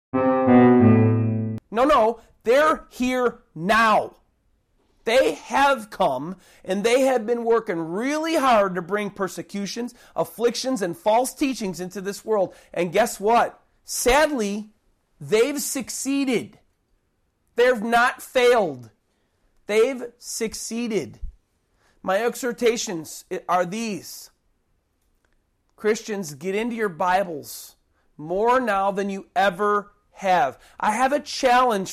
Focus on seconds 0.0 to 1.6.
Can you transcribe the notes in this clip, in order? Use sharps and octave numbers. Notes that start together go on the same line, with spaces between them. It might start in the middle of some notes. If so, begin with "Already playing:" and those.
C3
B2
A2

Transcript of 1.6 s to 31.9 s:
No, no, they're here now. They have come and they have been working really hard to bring persecutions, afflictions, and false teachings into this world. And guess what? Sadly, they've succeeded. They've not failed. They've succeeded. My exhortations are these Christians, get into your Bibles more now than you ever have. I have a challenge